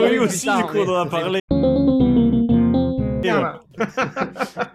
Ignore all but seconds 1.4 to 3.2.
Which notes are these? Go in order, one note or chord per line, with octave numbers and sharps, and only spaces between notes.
D#2 D3 F3 A3 C#4
C4
C#4
C4
C#2 C3 E3 G3 B3
A#3
A#3
E2 C3 F3 A#3
C4
C#2 B2 G#3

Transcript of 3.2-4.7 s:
Bien,